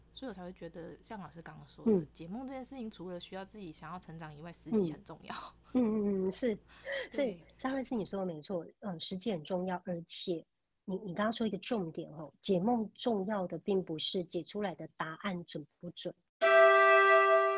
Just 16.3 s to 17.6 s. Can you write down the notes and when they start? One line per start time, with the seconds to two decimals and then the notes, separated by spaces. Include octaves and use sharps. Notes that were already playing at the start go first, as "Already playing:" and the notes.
16.42 G4 E5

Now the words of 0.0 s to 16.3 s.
所以我才会觉得，像老师刚刚说的，嗯、解梦这件事情，除了需要自己想要成长以外，时机很重要。嗯嗯嗯，是。所以张瑞思你说的没错，嗯，时机很重要，而且你你刚刚说一个重点哦，解梦重要的并不是解出来的答案准不准，